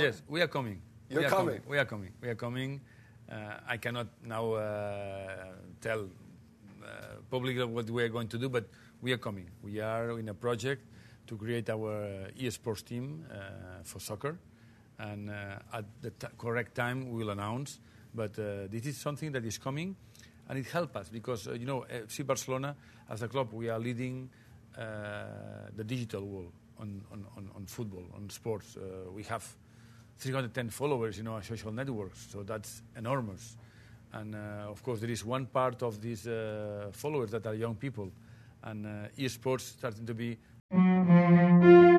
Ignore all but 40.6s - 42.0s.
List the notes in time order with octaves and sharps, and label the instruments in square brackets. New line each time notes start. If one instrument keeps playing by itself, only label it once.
[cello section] F#3
F3
F4